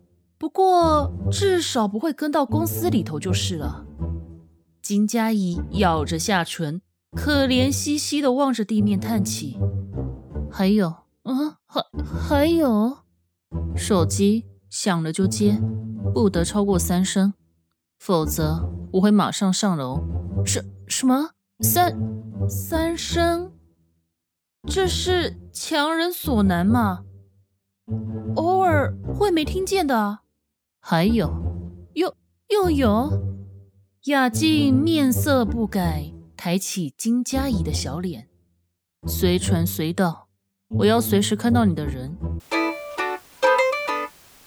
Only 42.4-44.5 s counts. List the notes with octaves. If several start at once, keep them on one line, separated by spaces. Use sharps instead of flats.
B3 E4 A4 D5
D4 F#4 A4
B3 E4 A4 C5
C5
D5
B3 D4 A4